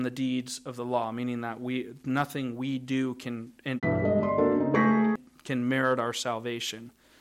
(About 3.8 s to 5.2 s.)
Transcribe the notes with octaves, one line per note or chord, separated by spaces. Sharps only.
B1 G2 E3 E5 B6
G3 G#3 A4 D#5
G1 D5 D#5 C6
A#3 C4 D4 F#4 A4 A#4
C#3 D#4
A3 G#4 C#6 G6 A#6 B6